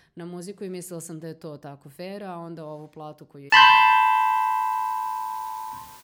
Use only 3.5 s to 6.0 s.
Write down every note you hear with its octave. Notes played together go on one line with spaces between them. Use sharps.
A5 B5 C6 G6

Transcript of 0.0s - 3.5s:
na muziku i mislila sam da je to tako fair, a onda ovu platu koju